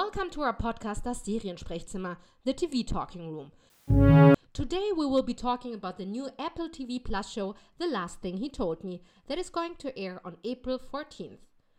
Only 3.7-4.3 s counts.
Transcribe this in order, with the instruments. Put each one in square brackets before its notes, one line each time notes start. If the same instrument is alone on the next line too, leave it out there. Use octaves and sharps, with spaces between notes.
[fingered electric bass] G#1 [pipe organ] C#3 C#4
[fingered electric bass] D#3